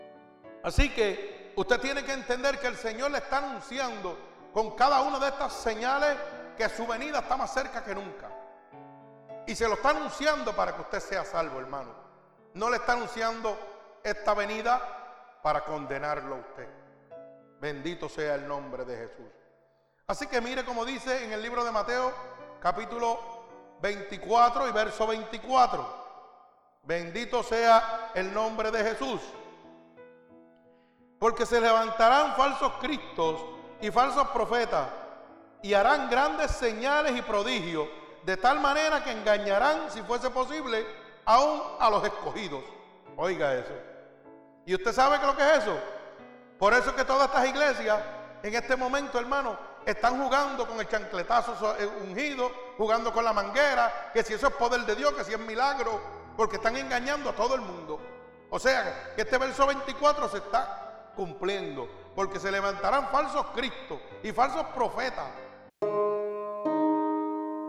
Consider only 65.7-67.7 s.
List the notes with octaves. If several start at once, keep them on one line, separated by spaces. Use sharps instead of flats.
G#3
D#4